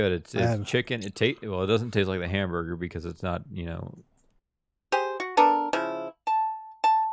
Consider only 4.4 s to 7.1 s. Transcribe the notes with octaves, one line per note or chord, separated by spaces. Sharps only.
G4 G#4 C5
F#4
B3 D4 A4 A#4
C#3 F3 E4
A5
A5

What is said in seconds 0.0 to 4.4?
good. It's, it's chicken. It ta- well, it doesn't taste like the hamburger because it's not you know,